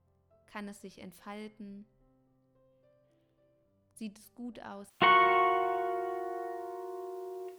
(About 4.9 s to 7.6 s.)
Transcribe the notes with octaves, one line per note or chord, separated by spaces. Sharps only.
F4 F#4 A#4 F#5 C#6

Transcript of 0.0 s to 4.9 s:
Kann es sich entfalten? Sieht es gut aus?